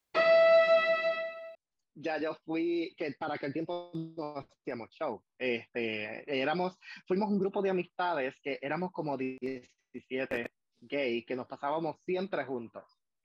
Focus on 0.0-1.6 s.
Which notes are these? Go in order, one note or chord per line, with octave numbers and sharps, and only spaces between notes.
E5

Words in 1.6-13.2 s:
Ya yo fui, que para aquel tiempo no hacíamos show. Este, éramos, fuimos un grupo de amistades que éramos como 17 gay, que nos pasábamos siempre juntos.